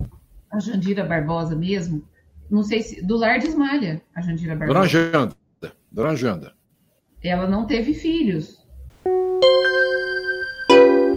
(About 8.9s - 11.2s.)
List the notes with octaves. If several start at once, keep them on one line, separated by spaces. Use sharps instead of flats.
F#4
C5
G6
C#4 F4 G4 B4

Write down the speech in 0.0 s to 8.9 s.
a Jandira Barbosa mesmo, não sei se. Do Lar de Esmalha, a Jandira Barbosa. Dona Janda. Dona Janda. Ela não teve filhos.